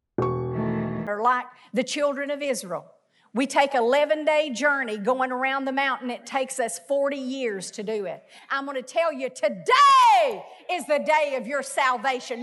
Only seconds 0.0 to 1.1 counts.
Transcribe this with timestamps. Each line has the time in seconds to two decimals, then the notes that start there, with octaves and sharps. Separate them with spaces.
0.18 E1 C#6
0.53 D#3 E3 A3